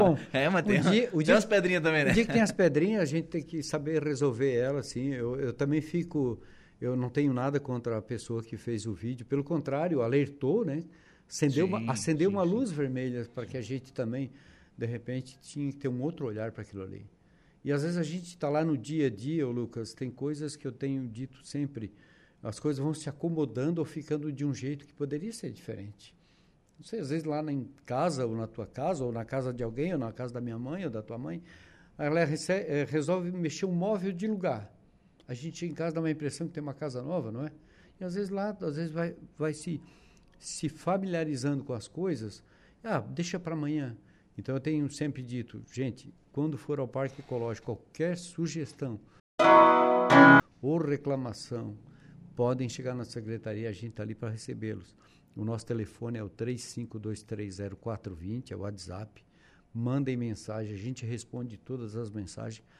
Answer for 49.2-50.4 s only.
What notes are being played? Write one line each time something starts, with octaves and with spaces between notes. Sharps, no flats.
F#3 B3 E4 D#5
C3 E3 G#3 C#4